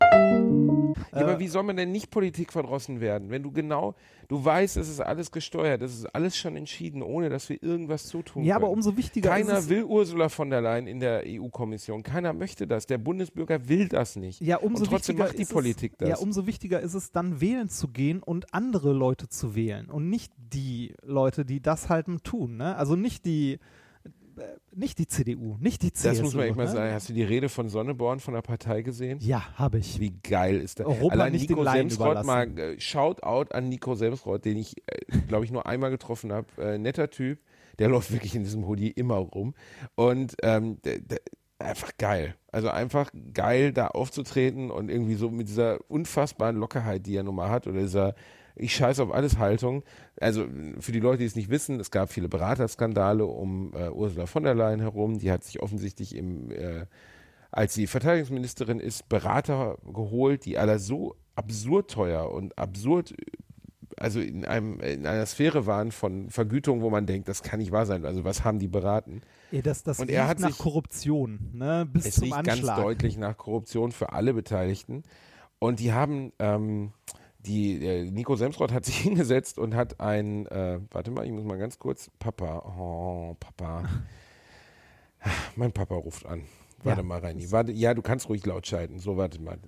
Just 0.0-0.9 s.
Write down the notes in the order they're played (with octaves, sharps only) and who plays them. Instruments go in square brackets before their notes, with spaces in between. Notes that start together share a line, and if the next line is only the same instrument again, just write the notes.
[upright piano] F5
[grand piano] G3 [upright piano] E5
[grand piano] A#3
D3
D#4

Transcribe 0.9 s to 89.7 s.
Ja, aber wie soll man denn nicht politikverdrossen werden, wenn du genau, du weißt, es ist alles gesteuert, es ist alles schon entschieden, ohne dass wir irgendwas zutun ja, können. aber umso wichtiger Keiner ist es, will Ursula von der Leyen in der EU-Kommission. Keiner möchte das. Der Bundesbürger will das nicht. Ja, umso und trotzdem wichtiger macht die ist Politik es, das. Ja, umso wichtiger ist es dann wählen zu gehen und andere Leute zu wählen und nicht die Leute, die das halt tun. Ne? Also nicht die, äh, nicht die CDU, nicht die CSU. das muss man echt mal ne? sagen. Hast du die Rede von Sonneborn von der Partei gesehen? Ja, habe ich. Wie geil ist das? Europa Allein nicht Nico Semsrott mal, äh, Shoutout an Nico Semsrott, den ich, äh, glaube ich, nur einmal getroffen habe. Äh, netter Typ. Der läuft wirklich in diesem Hoodie immer rum. Und ähm, der, der, einfach geil. Also einfach geil, da aufzutreten und irgendwie so mit dieser unfassbaren Lockerheit, die er nun mal hat, oder dieser ich scheiß auf alles Haltung. Also für die Leute, die es nicht wissen, es gab viele Beraterskandale um äh, Ursula von der Leyen herum. Die hat sich offensichtlich im äh, als sie Verteidigungsministerin ist, Berater geholt, die alle so absurd teuer und absurd, also in einem in einer Sphäre waren von Vergütung, wo man denkt, das kann nicht wahr sein. Also was haben die beraten? Ja, das das Und er hat nach sich- Korruption, ne? bis Es zum riecht ganz Anschlag. deutlich nach Korruption für alle Beteiligten. Und die haben, ähm, die, äh, Nico Semsrott hat sich hingesetzt und hat ein, äh, warte mal, ich muss mal ganz kurz, Papa, oh, Papa. Mein Papa ruft an. Warte Ja. mal, Reini. Warte, ja, du kannst ruhig laut schalten. So, warte mal.